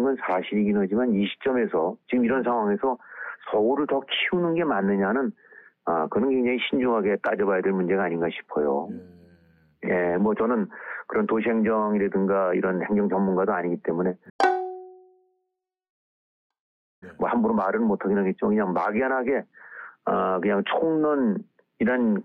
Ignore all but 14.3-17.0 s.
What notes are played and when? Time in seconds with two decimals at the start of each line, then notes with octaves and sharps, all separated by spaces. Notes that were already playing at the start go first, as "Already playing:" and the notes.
14.40 F#4 G5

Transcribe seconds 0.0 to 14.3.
건 사실이긴 하지만 이 시점에서 지금 이런 상황에서 서울을 더 키우는 게 맞느냐는 아 그는 굉장히 신중하게 따져봐야 될 문제가 아닌가 싶어요. 예, 뭐 저는 그런 도시행정이라든가 이런 행정 전문가도 아니기 때문에